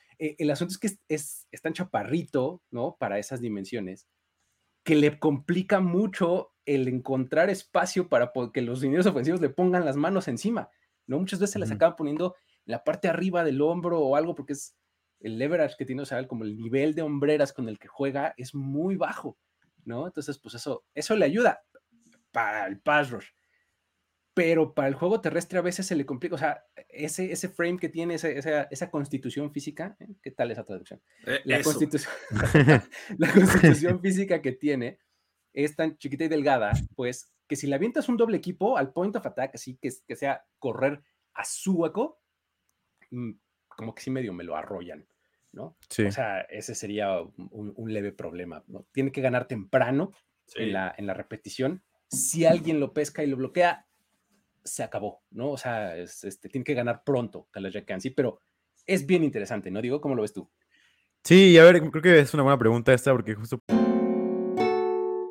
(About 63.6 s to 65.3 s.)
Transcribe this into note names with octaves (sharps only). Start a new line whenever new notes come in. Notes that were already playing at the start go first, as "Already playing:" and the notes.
F#3 A3 A#3 C4
F#4 A4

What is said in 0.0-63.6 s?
Eh, el asunto es que es, es, es, tan chaparrito, ¿no? Para esas dimensiones, que le complica mucho el encontrar espacio para que los lineros ofensivos le pongan las manos encima, ¿no? Muchas veces se las acaban poniendo la parte arriba del hombro o algo, porque es el leverage que tiene, o sea, como el nivel de hombreras con el que juega es muy bajo, ¿no? Entonces, pues eso, eso le ayuda para el pass rush. Pero para el juego terrestre a veces se le complica, o sea, ese, ese frame que tiene, esa, esa, constitución física, ¿eh? ¿qué tal esa traducción? Eh, la, constitución, la constitución física que tiene es tan chiquita y delgada, pues que si le avientas un doble equipo al point of attack, así que, que sea correr a su hueco, Mm, como que sí medio me lo arrollan, ¿no? Sí. O sea, ese sería un, leve problema, ¿no? Tiene que ganar temprano en, la, en la repetición. Si alguien lo pesca y lo bloquea, se acabó, ¿no? O sea, este, tiene que ganar pronto Kalaja sí, pero es bien interesante, ¿no? Digo, ¿cómo lo ves tú? Sí, a ver, creo que es una buena pregunta esta, porque justo